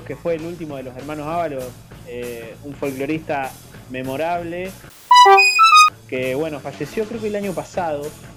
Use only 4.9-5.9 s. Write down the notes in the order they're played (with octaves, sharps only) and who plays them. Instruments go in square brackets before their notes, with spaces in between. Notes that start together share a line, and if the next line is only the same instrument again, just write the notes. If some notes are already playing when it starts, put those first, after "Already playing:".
[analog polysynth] B5
G4
D#7
E6
D#6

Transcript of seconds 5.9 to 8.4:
que bueno, falleció creo que el año pasado.